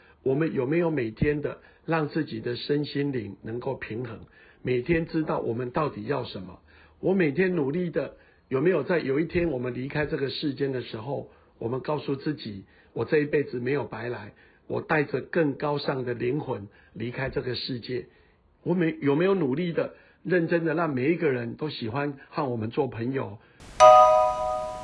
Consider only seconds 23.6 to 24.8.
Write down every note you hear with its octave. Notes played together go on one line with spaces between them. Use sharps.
D#5 F#5 B5 D#6